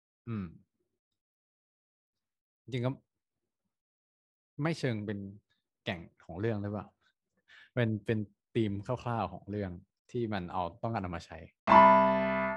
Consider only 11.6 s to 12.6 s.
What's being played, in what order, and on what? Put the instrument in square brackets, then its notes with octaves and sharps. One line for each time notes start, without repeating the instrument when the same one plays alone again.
[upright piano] C2 A5 B5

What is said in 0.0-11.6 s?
อืมจริงก็ไม่เชิงเป็นแก่งของเรื่องหรือเปล่าเป็นเป็นธีมคร่าวๆของเรื่องที่มันเอาต้องการเอามาใช้